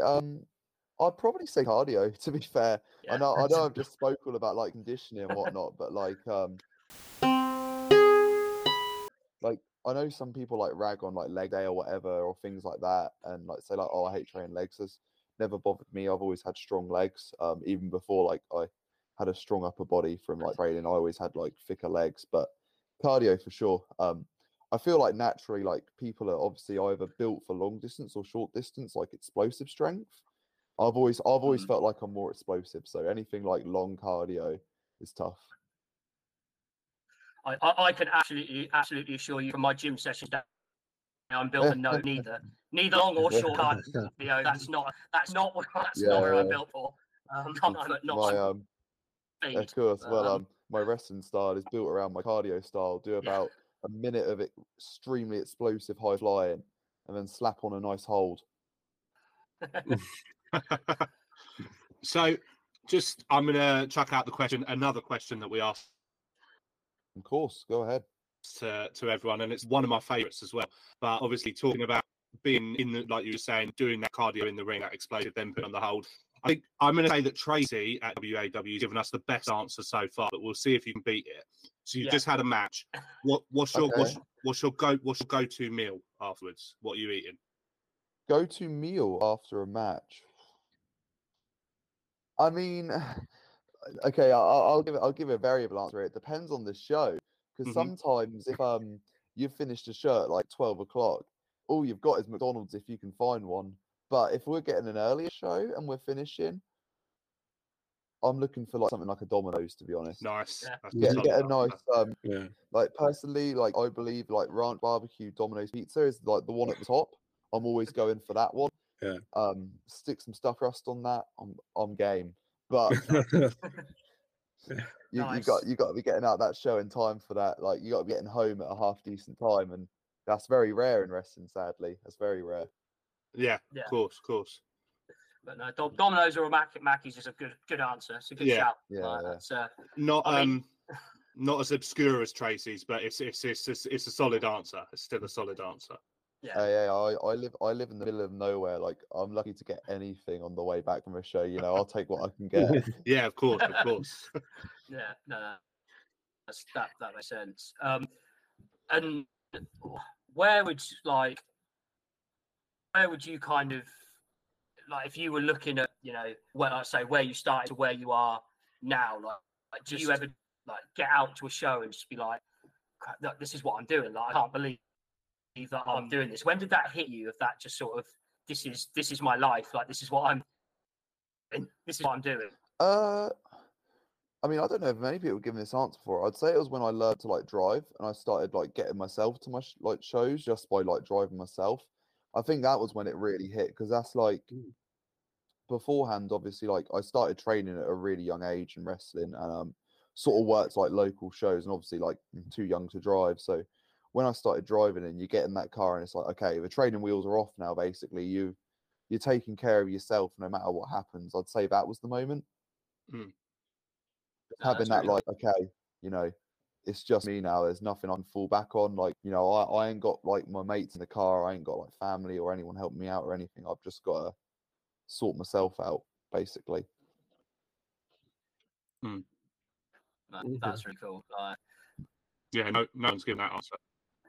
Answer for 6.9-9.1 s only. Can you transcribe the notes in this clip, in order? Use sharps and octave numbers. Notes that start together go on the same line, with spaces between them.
C4
G#4
B5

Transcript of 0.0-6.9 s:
Um, I'd probably say cardio. To be fair, Yeah. I know I know I've just spoke all about like conditioning and whatnot, but like um,